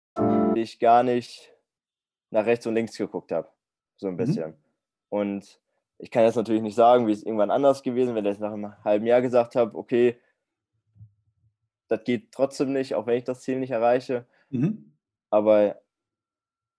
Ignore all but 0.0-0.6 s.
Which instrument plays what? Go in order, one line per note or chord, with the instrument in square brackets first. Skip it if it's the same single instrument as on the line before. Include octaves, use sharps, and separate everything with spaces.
[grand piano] A2 G3 D4 F4 [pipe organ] A3 A4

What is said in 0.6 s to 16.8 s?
ich gar nicht nach rechts und links geguckt habe, so ein Mhm. bisschen. Und ich kann jetzt natürlich nicht sagen, wie es irgendwann anders gewesen wäre, wenn ich nach einem halben Jahr gesagt habe: „Okay“ „das geht trotzdem nicht, auch wenn ich das Ziel nicht erreiche.“ Mhm. Aber